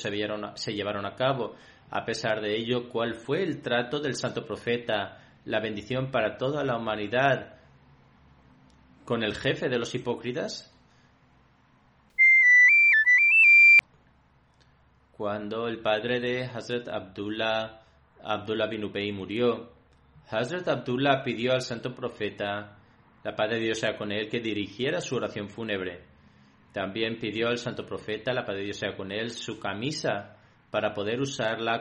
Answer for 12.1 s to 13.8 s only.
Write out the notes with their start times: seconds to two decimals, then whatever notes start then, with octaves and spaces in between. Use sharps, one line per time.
12.19 C7
12.43 B6
12.69 D7
12.93 A6
13.06 B6
13.18 D7
13.31 E7
13.44 D7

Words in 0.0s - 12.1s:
se, se llevaron a cabo. A pesar de ello, ¿cuál fue el trato del santo profeta, la bendición para toda la humanidad con el jefe de los hipócritas?